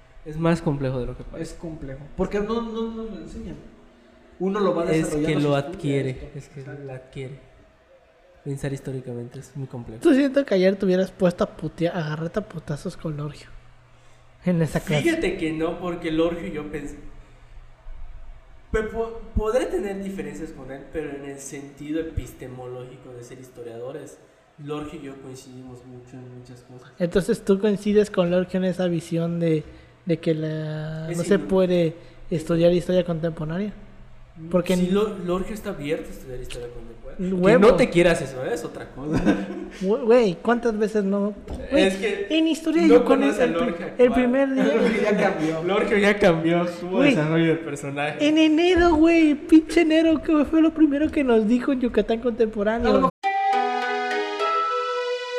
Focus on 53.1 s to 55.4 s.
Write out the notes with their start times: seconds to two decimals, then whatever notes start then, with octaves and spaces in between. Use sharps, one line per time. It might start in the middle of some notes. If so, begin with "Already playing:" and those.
53.24 G4 G#4
53.53 B3
53.82 B3
54.11 D#4
54.40 B4 E5